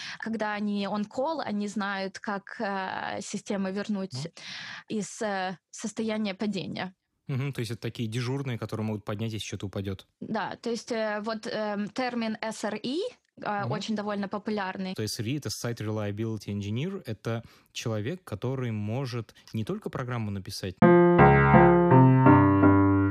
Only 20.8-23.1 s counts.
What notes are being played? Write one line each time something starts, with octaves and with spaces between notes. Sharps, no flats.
F3
C#2
F3
C3
G2
G2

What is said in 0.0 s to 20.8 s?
когда они on-call, они знают, как э, системы вернуть uh-huh. из э, состояния падения. Угу, то есть это такие дежурные, которые могут поднять, если что-то упадет. Да, то есть э, вот э, термин SRE mm-hmm. очень довольно популярный. То есть SRE— это Site Reliability Engineer, это человек, который может не только программу написать,